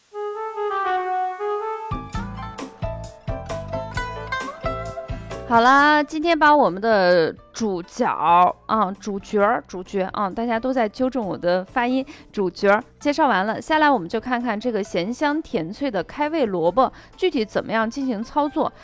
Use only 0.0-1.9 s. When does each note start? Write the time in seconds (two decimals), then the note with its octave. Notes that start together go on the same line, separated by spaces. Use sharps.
0.14 G#4
0.35 A4
0.57 G#4
0.70 G4
0.85 F#4
0.98 F#4
1.40 G#4
1.61 A4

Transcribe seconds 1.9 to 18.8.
好啦，今天把我们的主角啊、主角儿、主角啊，大家都在纠正我的发音，主角儿介绍完了，下来我们就看看这个咸香甜脆的开胃萝卜具体怎么样进行操作。